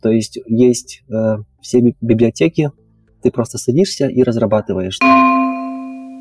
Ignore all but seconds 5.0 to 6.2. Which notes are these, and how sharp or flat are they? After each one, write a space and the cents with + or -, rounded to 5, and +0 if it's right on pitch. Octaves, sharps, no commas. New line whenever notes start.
C4 +0 F5 -25